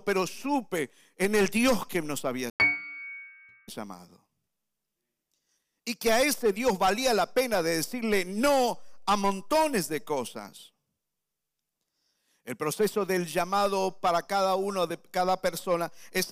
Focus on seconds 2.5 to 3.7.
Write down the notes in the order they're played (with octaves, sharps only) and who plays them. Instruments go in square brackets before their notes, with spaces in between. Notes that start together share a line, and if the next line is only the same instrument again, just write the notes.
[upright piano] C#7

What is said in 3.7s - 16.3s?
llamado. Y que a ese Dios valía la pena de decirle no a montones de cosas. El proceso del llamado para cada uno de cada persona es